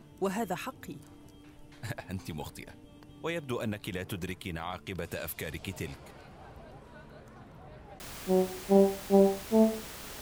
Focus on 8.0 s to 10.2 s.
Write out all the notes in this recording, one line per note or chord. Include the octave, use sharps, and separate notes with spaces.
F#3
G3
G3
A3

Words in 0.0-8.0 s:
وهذا حقي. أنت مخطئة. ويبدو أنك لا تدركين عاقبة أفكارك تلك.